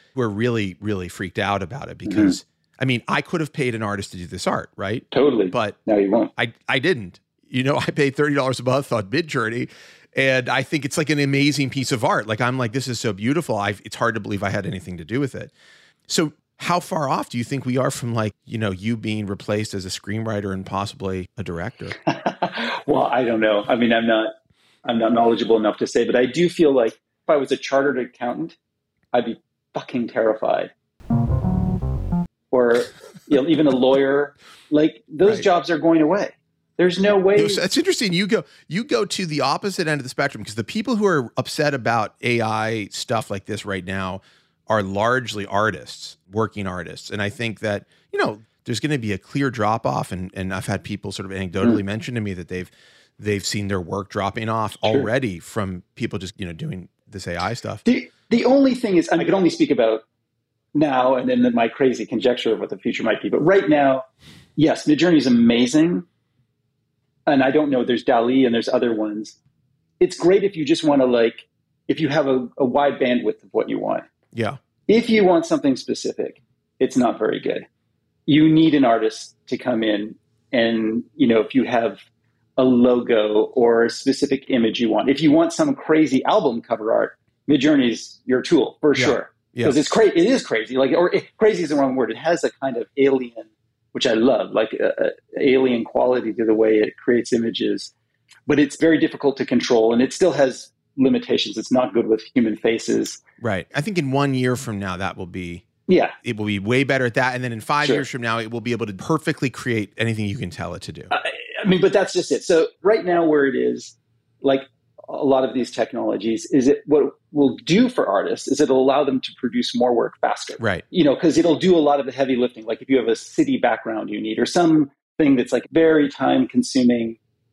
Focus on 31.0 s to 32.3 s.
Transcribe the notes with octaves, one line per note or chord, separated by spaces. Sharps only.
A#2 C#3 A#3
C#2 G2 C3
D#1 A1 D2 F#3
C2
F#1
F3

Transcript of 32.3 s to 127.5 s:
or you know, even a lawyer. Like those right. jobs are going away. There's no way. That's interesting. You go you go to the opposite end of the spectrum because the people who are upset about AI stuff like this right now are largely artists, working artists, and I think that you know there's going to be a clear drop off, and and I've had people sort of anecdotally mm. mention to me that they've they've seen their work dropping off sure. already from people just you know doing this AI stuff. The the only thing is, I can only speak about now and then my crazy conjecture of what the future might be. But right now, yes, Midjourney is amazing. And I don't know, there's DALL-E and there's other ones. It's great if you just want to like if you have a, a wide bandwidth of what you want. Yeah. If you want something specific, it's not very good. You need an artist to come in and, you know, if you have a logo or a specific image you want, if you want some crazy album cover art, Midjourney's your tool for Yeah. sure. Because it's crazy. It is crazy. Like, or it, crazy is the wrong word. It has a kind of alien, which I love, like a, a alien quality to the way it creates images. But it's very difficult to control, and it still has limitations. It's not good with human faces. Right. I think in one year from now, that will be Yeah, it will be way better at that. And then in five Sure. years from now, it will be able to perfectly create anything you can tell it to do. I, I mean, but that's just it. So right now, where it is, like a lot of these technologies, is it what it will do for artists is it'll allow them to produce more work faster. Right. You know, because it'll do a lot of the heavy lifting. Like if you have a city background you need, or something that's like very time consuming,